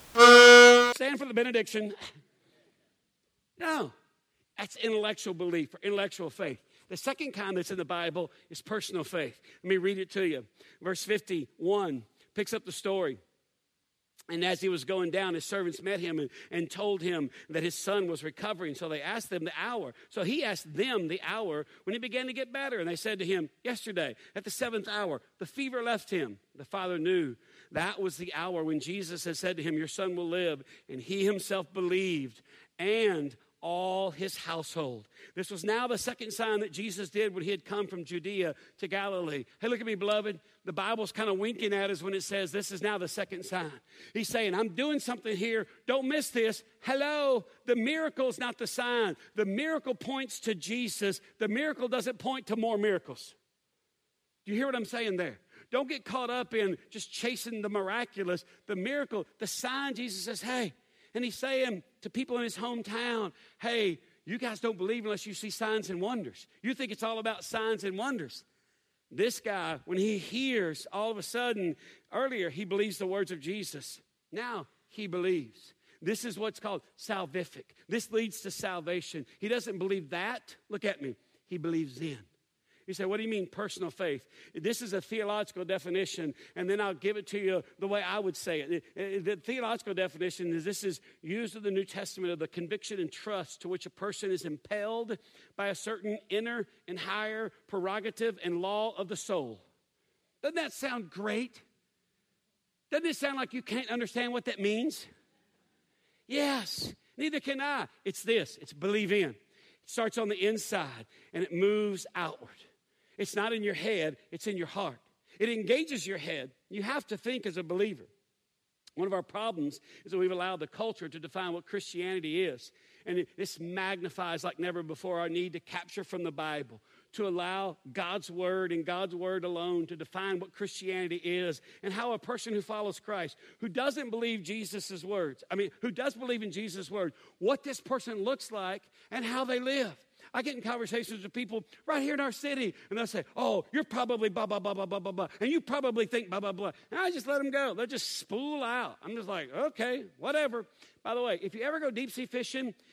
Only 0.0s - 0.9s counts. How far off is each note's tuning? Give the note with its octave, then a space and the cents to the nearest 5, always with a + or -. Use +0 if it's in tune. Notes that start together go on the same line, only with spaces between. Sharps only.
B3 -30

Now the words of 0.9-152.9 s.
Stand for the benediction. No, that's intellectual belief or intellectual faith. The second kind that's in the Bible is personal faith. Let me read it to you. Verse 51 picks up the story. And as he was going down, his servants met him and, and, told him that his son was recovering. So they asked them the hour. So he asked them the hour when he began to get better. And they said to him, Yesterday, at the seventh hour, the fever left him. The father knew that was the hour when Jesus had said to him, Your son will live. And he himself believed and all his household. This was now the second sign that Jesus did when he had come from Judea to Galilee. Hey, look at me, beloved. The Bible's kind of winking at us when it says this is now the second sign. He's saying, I'm doing something here. Don't miss this. Hello. The miracle is not the sign. The miracle points to Jesus. The miracle doesn't point to more miracles. Do you hear what I'm saying there? Don't get caught up in just chasing the miraculous, the miracle, the sign. Jesus says, Hey, and he's saying to people in his hometown, hey, you guys don't believe unless you see signs and wonders. You think it's all about signs and wonders. This guy, when he hears, all of a sudden, earlier, he believes the words of Jesus. Now he believes. This is what's called salvific. This leads to salvation. He doesn't believe that. Look at me. He believes in. You say, what do you mean personal faith? This is a theological definition, and then I'll give it to you the way I would say it. Uh, uh, the theological definition is this is used in the New Testament of the conviction and trust to which a person is impelled by a certain inner and higher prerogative and law of the soul. Doesn't that sound great? Doesn't it sound like you can't understand what that means? Yes, neither can I. It's this it's believe in. It starts on the inside and it moves outward. It's not in your head, it's in your heart. It engages your head. You have to think as a believer. One of our problems is that we've allowed the culture to define what Christianity is. And this magnifies like never before our need to capture from the Bible, to allow God's Word and God's Word alone to define what Christianity is and how a person who follows Christ, who doesn't believe Jesus' words, I mean, who does believe in Jesus' word, what this person looks like and how they live. I get in conversations with people right here in our city, and they'll say, Oh, you're probably blah, blah, blah, blah, blah, blah, blah. And you probably think blah, blah, blah. And I just let them go. They'll just spool out. I'm just like, Okay, whatever. By the way, if you ever go deep sea fishing